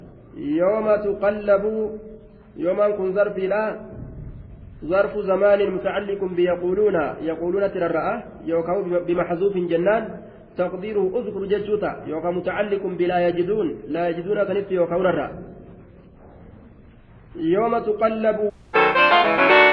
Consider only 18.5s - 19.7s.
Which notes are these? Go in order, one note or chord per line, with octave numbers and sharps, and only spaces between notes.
F#2 B2 D#3 F#3 A4 C5
F3 C4 D4 C5
G#3 A3 B3 F4 F5
C#3 E3 G#3
B2 D3 E3 F#3 C#4
D#3 A3 D4 F#4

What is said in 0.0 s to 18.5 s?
يوم تقلب يوم كن ظرف لا ظرف زمان متعلق بيقولون يقولون ترى يوكاو بمحذوف جنان. تقديره أذكر ججوتا يوكا متعلق بلا يجدون. لا يجدون كنت الرأى. Yooma tuqallabu